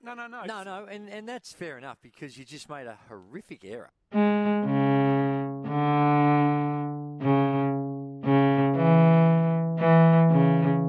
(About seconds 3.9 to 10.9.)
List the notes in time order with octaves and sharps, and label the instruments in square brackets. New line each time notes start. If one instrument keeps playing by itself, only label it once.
[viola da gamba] G#3
C#3
D3
C#3
C#3
E3
E3
C#3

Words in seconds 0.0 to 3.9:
no, no, no. No, no, and, and that's fair enough because you just made a horrific error.